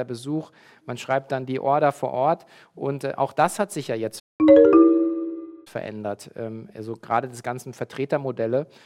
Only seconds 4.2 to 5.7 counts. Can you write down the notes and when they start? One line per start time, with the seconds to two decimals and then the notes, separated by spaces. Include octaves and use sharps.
4.40 D#4
4.48 C#5
4.56 A#4
4.65 G4
4.73 E4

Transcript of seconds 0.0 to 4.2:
Besuch, man schreibt dann die Order vor Ort und äh, auch das hat sich ja jetzt